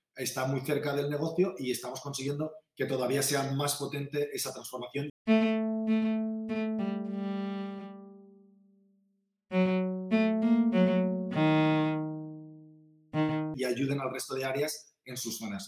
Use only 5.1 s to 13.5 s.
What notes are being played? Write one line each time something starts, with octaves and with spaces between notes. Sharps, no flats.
A3
A3
A3
G3
G3
F#3
A3
A#3
F#3
D#3
D#3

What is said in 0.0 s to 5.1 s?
está muy cerca del negocio y estamos consiguiendo que todavía sea más potente esa transformación